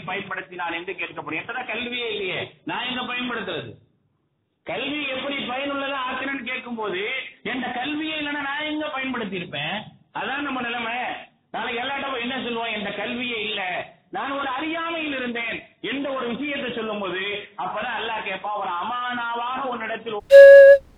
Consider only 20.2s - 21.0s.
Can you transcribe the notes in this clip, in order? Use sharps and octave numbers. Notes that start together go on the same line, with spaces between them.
C#5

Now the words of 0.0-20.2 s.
பயன்படுத்தினான் என்று கேட்கப்படும். எத்தனை கல்வியே இல்லையே. நான் எங்க பயன்படுத்துறது? கல்வி எப்படி பயனுள்ளதா ஆக்கினு கேட்கும் போது என்ற கல்வியை இல்லைன்னா நான் எங்க பயன்படுத்தி இருப்பேன் அதான் நம்ம நிலைமை நாளைக்கு எல்லாட்ட போய் என்ன சொல்லுவோம் என் கல்வியே இல்ல நான் ஒரு அறியாமையில் இருந்தேன் எந்த ஒரு விஷயத்தை சொல்லும்போது அப்பதான் அல்லாஹ் கேட்பா ஒரு அமானாவாக உன்னிடத்தில்